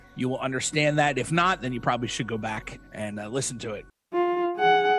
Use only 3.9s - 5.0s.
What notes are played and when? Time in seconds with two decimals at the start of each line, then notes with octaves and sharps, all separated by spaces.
4.13 F4
4.57 G#4 F#5